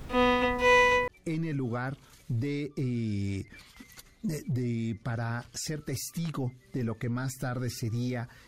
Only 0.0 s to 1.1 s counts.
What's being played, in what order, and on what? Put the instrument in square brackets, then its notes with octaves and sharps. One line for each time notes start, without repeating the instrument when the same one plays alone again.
[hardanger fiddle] B3
B4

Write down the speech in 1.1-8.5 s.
en el lugar de, de, para ser testigo de lo que más tarde sería